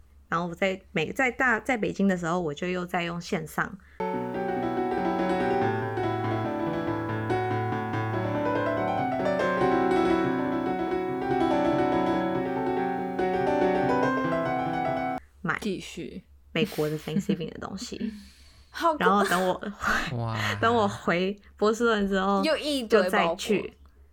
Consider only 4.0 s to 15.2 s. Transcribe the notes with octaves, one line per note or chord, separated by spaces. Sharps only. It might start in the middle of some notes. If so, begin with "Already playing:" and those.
Already playing: F#3 A4
B2
F#3 G4
F#4
B2
E4
B2 F#4
G4
F#3
E4
F#3 E4
F#4
B2 G4
G4
A2
A2
F#4
A2 E4
A2
E4
A2 D4
E4
E3
E4
A2 E4
A2
A2 F#4
A2
A2
A2
F#3 E4
D4
A2 D4
B4
A2 C5
E5
F#3 F#5
G5
C3 F#5
E5
F#3
D5
F#3 C5
G4
C3 F#4
E4
F#3
F#4
E4
F#3 F#4
E4
C3 E4
D4
F#3
E4
F#3 F#4
E4
F#3 F#4
C3
G4
C3 F#4
E4
F#3 D4
E4
C3
F#4
F#3 E4
E4
F#3
E4
C3 F#4
G4
C3 A4
F#4
F#3 G4
F#3
F#3 F#4
G4
C3
D4
F#3 F#4
G4
C3
B4
C3 C5
C5
E3
E5
C3 F#5
G5
E3
F#5
C3 E5
F#5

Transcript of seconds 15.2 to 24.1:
买继续美国的 Thanksgiving 的东西。然后等我，哇等我回波士顿之后，又一堆就再去，